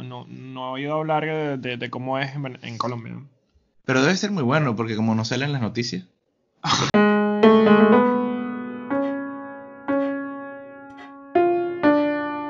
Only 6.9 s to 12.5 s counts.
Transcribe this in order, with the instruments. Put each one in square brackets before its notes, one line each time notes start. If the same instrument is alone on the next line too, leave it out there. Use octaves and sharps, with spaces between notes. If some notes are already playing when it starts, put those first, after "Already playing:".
[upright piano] G#3
A3
G#3
A3
B3
C#4
C#4
F4
D4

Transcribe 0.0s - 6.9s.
no, no he oído hablar de, de- de cómo es en, en Colombia. Pero debe ser muy bueno, porque como no salen las noticias.